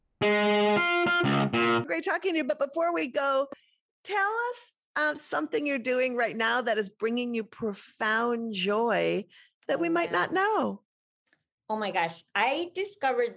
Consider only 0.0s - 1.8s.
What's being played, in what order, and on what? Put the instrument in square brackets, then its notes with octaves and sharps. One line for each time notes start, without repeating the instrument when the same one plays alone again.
[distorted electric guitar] G#3
F4
F4
C#2
A#2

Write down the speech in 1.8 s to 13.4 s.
great talking to you. But before we go, tell us um, something you're doing right now that is bringing you profound joy that we might yeah. not know. oh my gosh i discovered